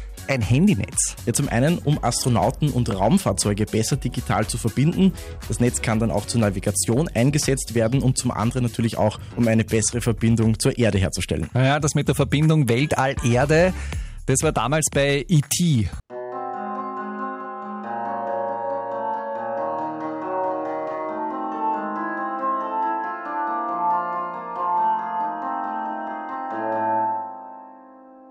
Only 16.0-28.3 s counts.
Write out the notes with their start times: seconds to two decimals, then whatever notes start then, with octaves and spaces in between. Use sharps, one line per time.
16.10 B2
16.32 C4
16.53 G#3
16.75 C4
16.96 G#3
17.19 C4
17.40 C4
17.62 G#3
17.83 A#2
18.05 C#4
18.27 A#2
18.48 C#4
18.70 C#4
18.91 A3
19.14 C#4
19.35 A#2
19.57 D#3
19.78 D#3
20.00 D#3
20.22 F#3
20.43 D#3
20.65 D#3
20.87 D#3
21.09 A3
21.30 C4
21.52 A4
21.73 G#3
21.96 E4
22.17 C4
22.39 C4
22.60 A4
22.82 E4
23.04 F4
23.25 D4
23.47 A#3
23.68 F3
23.90 F4
24.13 F4
24.34 A#3
24.55 F3
24.77 A3
24.99 G#4
25.20 D#4
25.42 C4
25.64 A3
25.85 D#4
26.07 G#4
26.29 C4
26.50 A2
26.72 A2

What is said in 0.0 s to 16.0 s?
ein Handynetz? Ja, zum einen, um Astronauten und Raumfahrzeuge besser digital zu verbinden. Das Netz kann dann auch zur Navigation eingesetzt werden und zum anderen natürlich auch, um eine bessere Verbindung zur Erde herzustellen. Naja, das mit der Verbindung Weltall-Erde, das war damals bei ET